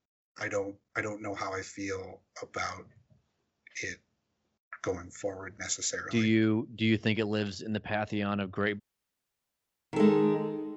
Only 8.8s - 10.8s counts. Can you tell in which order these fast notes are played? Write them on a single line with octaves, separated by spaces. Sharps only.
D#3 A4 G#3